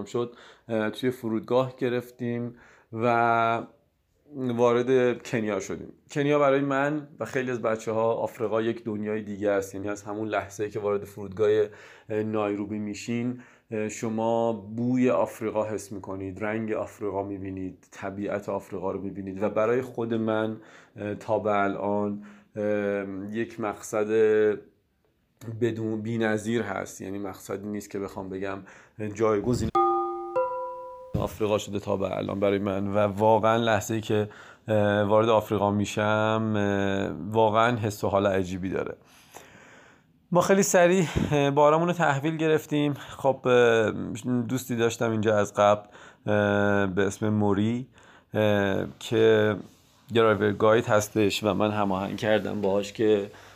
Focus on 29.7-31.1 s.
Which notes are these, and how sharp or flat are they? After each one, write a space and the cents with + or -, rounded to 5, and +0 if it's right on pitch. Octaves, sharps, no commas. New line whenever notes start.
F4 +0 G5 +0 D#6 -30
C5 -25 B5 +0